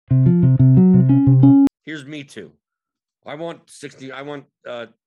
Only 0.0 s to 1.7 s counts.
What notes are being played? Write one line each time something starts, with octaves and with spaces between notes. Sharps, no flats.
C3
F3
C3
C3
F#3
C3
C#4
C3
C#4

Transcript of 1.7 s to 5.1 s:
here's Metu. I want 60, I want uh,